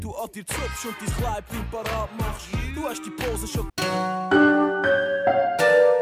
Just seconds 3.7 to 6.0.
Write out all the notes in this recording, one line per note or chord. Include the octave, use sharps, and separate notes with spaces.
F#3 F#4
D4 G4 F#6
C#5 G6
F5
A#4 B4 D5 A5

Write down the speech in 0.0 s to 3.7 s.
du an dir zupfst und dein Kleid fein parat machst. Du hast die Pose schon